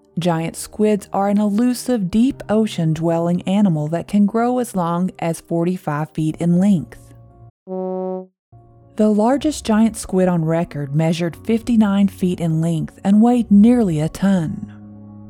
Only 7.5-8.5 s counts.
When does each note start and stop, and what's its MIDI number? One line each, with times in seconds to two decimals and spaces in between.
7.68 8.19 54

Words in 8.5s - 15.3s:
The largest giant squid on record measured 59 feet in length and weighed nearly a ton.